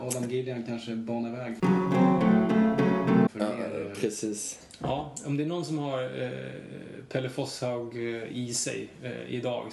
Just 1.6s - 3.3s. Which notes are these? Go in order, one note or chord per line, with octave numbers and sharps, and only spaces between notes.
C#2 C#3 F#3
D#2 C#3 F#3 C4
A2 F#3 A3
C#2 C#3 A3
C#3 F#3 A3 C#4
C3 D#3 F#3 A3